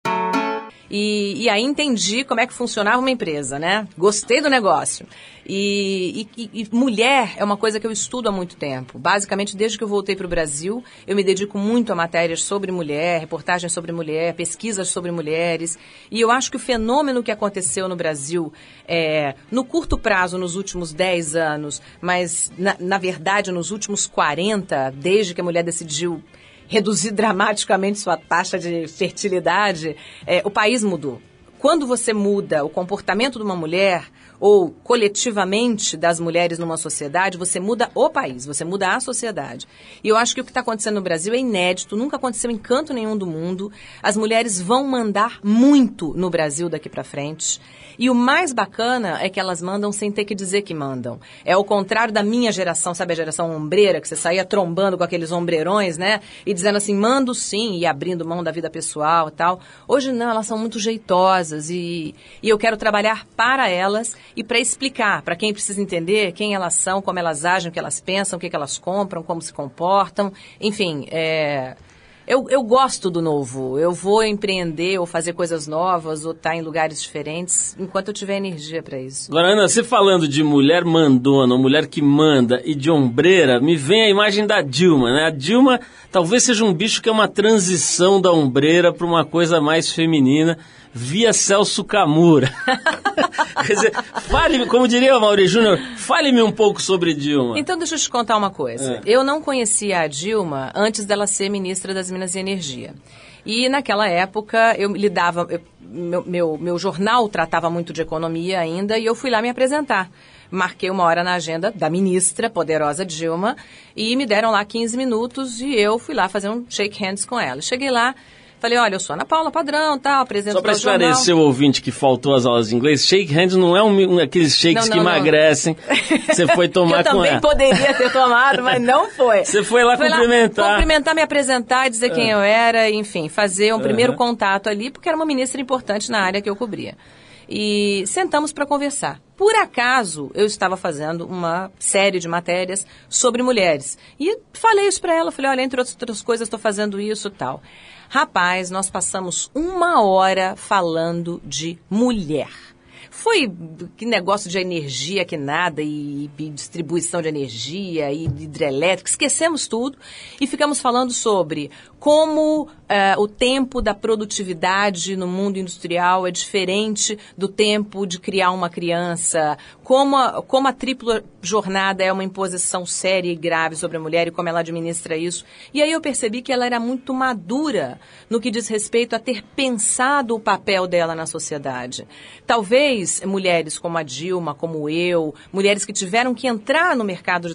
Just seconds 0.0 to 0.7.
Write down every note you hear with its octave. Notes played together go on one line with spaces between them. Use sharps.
F#3 A3
A3 C#4